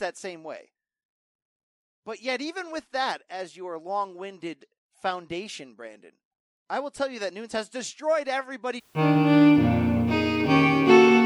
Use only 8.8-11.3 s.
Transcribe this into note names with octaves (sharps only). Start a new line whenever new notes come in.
D#3 D4
D4
F2 A#2
D#4 G#4
D#3 C#4 G4
A#3 F#4 A4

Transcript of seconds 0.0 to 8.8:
that same way. But yet, even with that as your long winded foundation, Brandon, I will tell you that Nunes has destroyed everybody